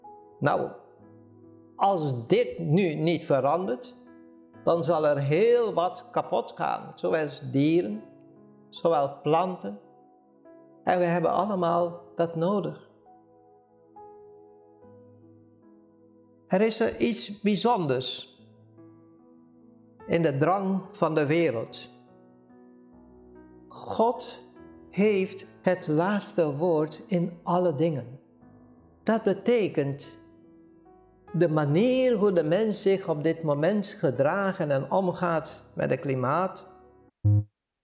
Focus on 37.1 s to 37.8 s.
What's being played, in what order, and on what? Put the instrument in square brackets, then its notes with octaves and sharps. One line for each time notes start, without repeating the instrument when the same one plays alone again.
[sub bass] G#2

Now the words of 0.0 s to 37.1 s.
nou, als dit nu niet verandert, dan zal er heel wat kapot gaan, zowel dieren, zowel planten. En we hebben allemaal dat nodig. Er is er iets bijzonders in de drang van de wereld. God heeft het laatste woord in alle dingen. Dat betekent de manier hoe de mens zich op dit moment gedragen en omgaat met het klimaat.